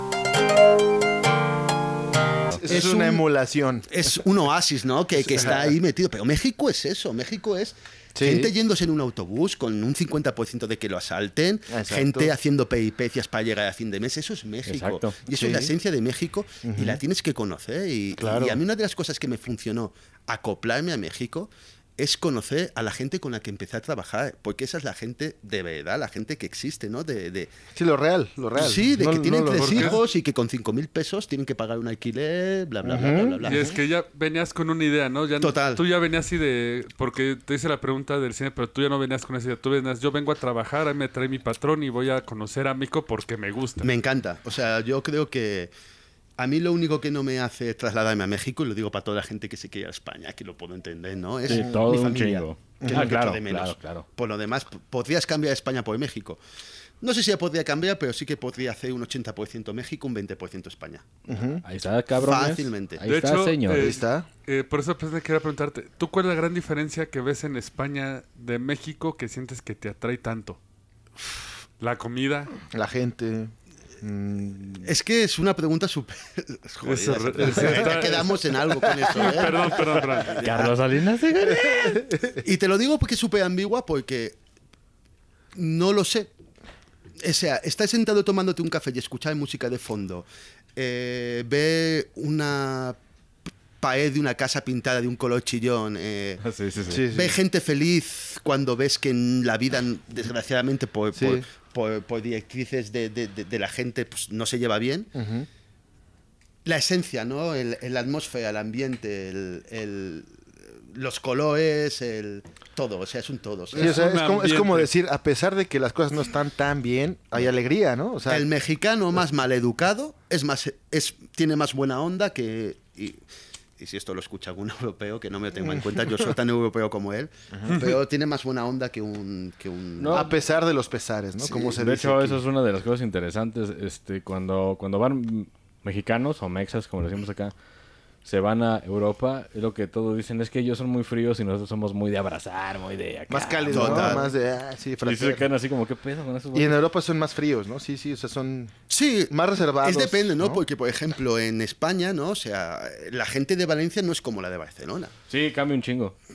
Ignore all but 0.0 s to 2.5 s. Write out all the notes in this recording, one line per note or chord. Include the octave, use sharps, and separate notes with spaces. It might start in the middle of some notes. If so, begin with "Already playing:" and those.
Already playing: C3 G3
F5
F5
D#3 G#3 C4 G5
D#5
F5
G5
F5
D3 F3 A#3 G5
G#5
C3 D#3 A#3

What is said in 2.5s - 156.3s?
es, eso es Es una un- emulación. es un oasis, ¿no? Que, que está ahí metido. Pero México es eso. México es Sí. gente yéndose en un autobús con un 50% de que lo asalten, Exacto. gente haciendo peripecias para llegar a fin de mes. Eso es México. Exacto. Y eso Sí. es la esencia de México y la tienes que conocer. Y, Claro. y a mí una de las cosas que me funcionó acoplarme a México es conocer a la gente con la que empecé a trabajar, porque esa es la gente de verdad, la gente que existe, ¿no? De, de- Sí, lo real, lo real. sí, de No- que tienen tres hijos y que con cinco mil pesos tienen que pagar un alquiler, bla, bla, bla, bla, bla, bla. Y es que ya venías con una idea, ¿no? Ya, Total. Tú ya venías así de... Porque te hice la pregunta del cine, pero tú ya no venías con esa idea. Tú venías, yo vengo a trabajar, ahí me trae mi patrón y voy a conocer a Mico porque me gusta. Me encanta. O sea, yo creo que a mí lo único que no me hace trasladarme a México, y lo digo para toda la gente que se quiere ir a España, que lo puedo entender, ¿no? Es Sí, todo mi familia, chingo. que es lo que claro, de menos. claro, claro. Por lo demás, podrías cambiar España por México. No sé si ya podría cambiar, pero sí que podría hacer un 80% México, un 20% España. Ahí está, cabrón. Fácilmente. Ahí está, señor. Ahí está. eh, por eso pues, quería preguntarte, ¿tú cuál es la gran diferencia que ves en España de México que sientes que te atrae tanto? La comida. La gente. Mm, Es que es una pregunta súper... Quedamos en algo con eso, ¿eh? Perdón, perdón, perdón. Carlos Salinas. Y te lo digo porque es súper ambigua, porque no lo sé. O sea, estás sentado tomándote un café y escuchar música de fondo, eh, ve una pared de una casa pintada de un color chillón, eh, Sí, sí, sí. sí, sí. ve gente feliz cuando ves que en la vida, desgraciadamente, por, Sí. por, por- por directrices de, de- de- de la gente, pues, no se lleva bien. La esencia, ¿no? El, el atmósfera, el ambiente, el, el- los colores, el todo, o sea, es un todo. o sea, Sí, o sea, un es, como, es como decir, a pesar de que las cosas no están tan bien, hay alegría, ¿no? O sea, el mexicano más maleducado es más es tiene más buena onda que y, y si esto lo escucha algún europeo que no me lo tenga en cuenta yo soy tan europeo como él pero tiene más buena onda que un que un No. a pesar de los pesares, ¿no? Sí. Como se de dice hecho, aquí. eso es una de las cosas interesantes. Este, cuando, cuando van mexicanos o mexas, como decimos acá, se van a Europa, es lo que todos dicen es que ellos son muy fríos y nosotros somos muy de abrazar, muy de acá. Más cálido, ¿no? Más de, ah, sí, Y se quedan así como, ¿qué pedo con esos Y en? Europa son más fríos, ¿no? Sí, sí, o sea, son... sí Más reservados, es depende no ¿no? porque por ejemplo en España no o sea la gente de Valencia no es como la de Barcelona Sí, cambia un chingo.